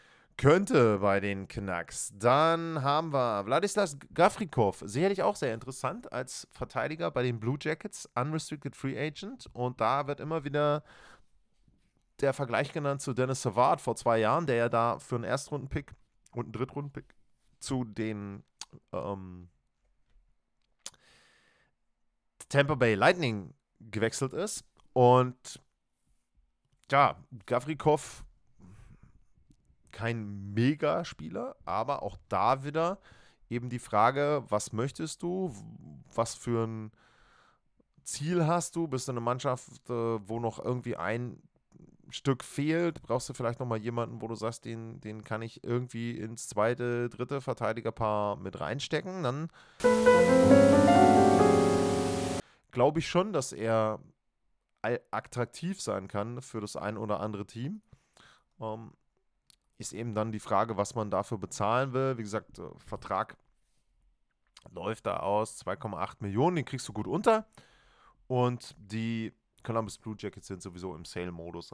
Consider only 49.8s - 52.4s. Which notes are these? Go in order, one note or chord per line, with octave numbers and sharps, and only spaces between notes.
A3 B4
B4
F3
B4
C4 C5
G#2
C#4 C#5
G#2 D4 D5
F5
F#4 F#5
A3
G4 G5
F3
G#4 G#5